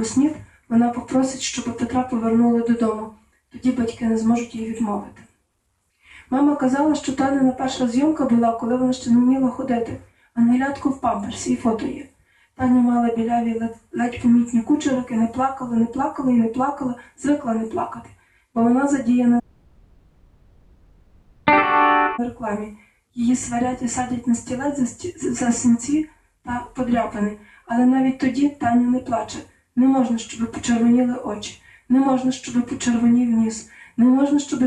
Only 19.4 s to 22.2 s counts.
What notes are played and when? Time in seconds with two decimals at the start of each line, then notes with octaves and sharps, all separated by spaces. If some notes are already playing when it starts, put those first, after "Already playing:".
21.48 D4
21.53 G4
21.58 A4
21.63 F#4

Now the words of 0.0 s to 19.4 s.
снід, вона попросить, щоб Петра повернули додому. Тоді батьки не зможуть їй відмовити. Мама казала, що Танина перша зйомка була, коли вона ще не вміла ходити. Ангелятку в памперсі і фото є. Таня мала біляві ледь помітні кучерики, не плакала, не плакала і не плакала, звикла не плакати, бо вона задіяна